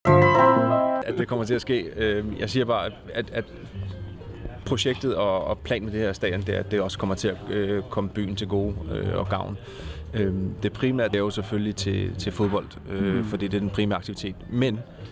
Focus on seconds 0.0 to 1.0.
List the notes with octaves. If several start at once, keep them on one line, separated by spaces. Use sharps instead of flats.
C2 G2 D3 F3 E5
B5
A#2 C4 E4 C5 A#5
A#2
D#5 E5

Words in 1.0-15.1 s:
at det kommer til at ske. Øhm, Jeg siger bare, at, at projektet og, og planen med det her stadion, det er, at det også kommer til at øh, komme byen til gode øh, og gavn. Øhm, det primære det er jo selvfølgelig til, til fodbold, øh, mm. fordi det er den primære aktivitet. Men